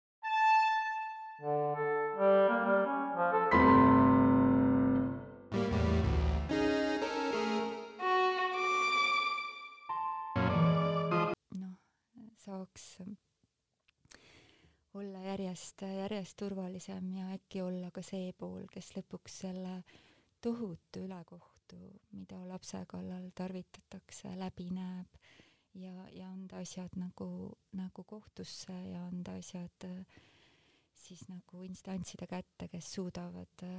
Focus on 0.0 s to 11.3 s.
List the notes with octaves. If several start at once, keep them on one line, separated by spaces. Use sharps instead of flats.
A5
D3
A4
G3
A#3
G3
C#4
F3
A4
G1 C3 A3 B5 C6 B6
A2 G3 A#3
E2 A2 G3
A1 D2
C#4 D#4 G#4
C#4 A4 A#4
A3 G#4 A#4
F#4
D6
A5 A#5 C6
F#2 A#2 C#4
E3 G#3 D5
F3 G#3 F4 C5 D#6